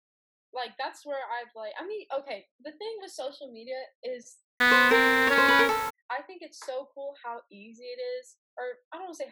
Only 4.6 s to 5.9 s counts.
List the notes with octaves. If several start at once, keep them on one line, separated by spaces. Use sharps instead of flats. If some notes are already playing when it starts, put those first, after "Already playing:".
Already playing: B3
C5
C4 A#4
C#4 C#5
C5
B4
A#4
A4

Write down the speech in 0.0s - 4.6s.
like that's where I've like I mean, okay, the thing with social media is